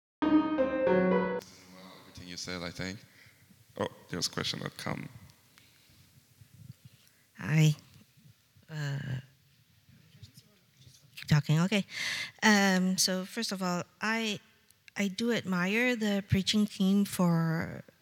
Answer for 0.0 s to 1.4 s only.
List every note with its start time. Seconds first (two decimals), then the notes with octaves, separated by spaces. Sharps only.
0.22 D#4
0.58 C4
0.87 F#3
1.11 B4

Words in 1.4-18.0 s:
everything you said. I think. Oh, there's a question that come. Hi. Uh, talking. Okay. Um, so first of all, I I do admire the preaching team for